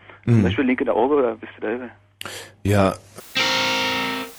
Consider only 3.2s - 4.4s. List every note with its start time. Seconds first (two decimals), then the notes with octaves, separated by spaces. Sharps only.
3.37 C4 A#4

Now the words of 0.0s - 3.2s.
Zum Mhm. Beispiel linke Auge oder bist du da? Ja,